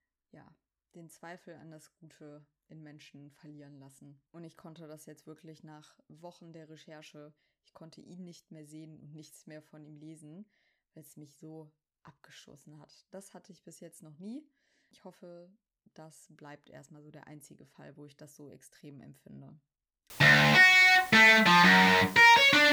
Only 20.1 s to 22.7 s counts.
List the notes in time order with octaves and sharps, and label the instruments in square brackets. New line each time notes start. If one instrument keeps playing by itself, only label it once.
[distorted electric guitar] D2
F#4
A3
F3
F#2
A#4
C#5
D4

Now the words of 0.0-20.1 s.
ja, den Zweifel an das Gute in Menschen verlieren lassen. Und ich konnte das jetzt wirklich nach Wochen der Recherche, ich konnte ihn nicht mehr sehen und nichts mehr von ihm lesen, weil es mich so abgeschossen hat. Das hatte ich bis jetzt noch nie. Ich hoffe, das bleibt erstmal so der einzige Fall, wo ich das so extrem empfinde.